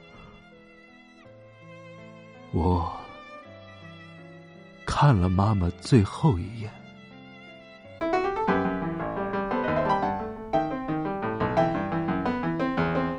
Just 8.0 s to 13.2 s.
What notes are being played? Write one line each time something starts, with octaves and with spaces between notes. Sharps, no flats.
E4
F#4
G4
A4
F#2 G4 B4
F#2
E3
A1
G3
G3
B3 A4 C5
D#2 B4 D#5
C5 E5
G3 G5 A5 B5
G2 F#5 A5
A3
A3
D#3 E5 G5
C4
D#3
G3
A2
B1
E3 E5 G5
G2
E3
F#2
B3
E3
C4
E2
C4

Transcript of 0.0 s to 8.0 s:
我看了妈妈最后一眼，